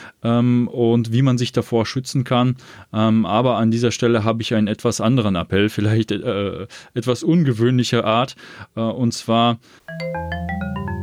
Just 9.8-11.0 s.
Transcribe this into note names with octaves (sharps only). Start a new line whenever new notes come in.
E3
C5
E2
F3
G3
C#3
G2
F2